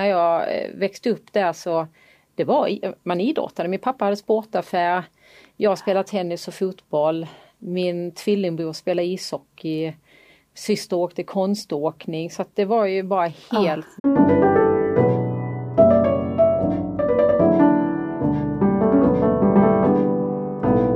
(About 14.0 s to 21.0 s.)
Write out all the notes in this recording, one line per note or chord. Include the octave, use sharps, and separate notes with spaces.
C#4
G1 F#2 E3 G3 D4
B4
G4
A4
E2 B2 F#3 B4
F#1 F#2 C#3 G3 E5
D5
C#5
E5
A1 G2 F#3
D5
B4
D5
D5
E2 D3 F#3 E4
D4
E1 D2 D3
G3
A3
C#4
E1 D2 D3 F#3 B3
A3
G3
G3
A3
E2 D3 G3 B3
B1 A2 G3 B3